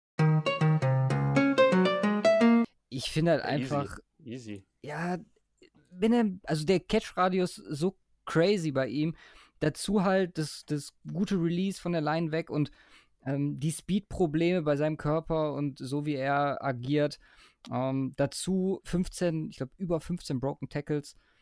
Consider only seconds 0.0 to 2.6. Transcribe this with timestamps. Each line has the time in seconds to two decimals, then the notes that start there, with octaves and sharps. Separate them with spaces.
0.19 D#3
0.46 C#5
0.61 D#3
0.82 C3
1.10 C#2
1.36 C#4
1.58 C5
1.72 F#3
1.85 D5
2.03 G#3
2.25 E5
2.41 A#3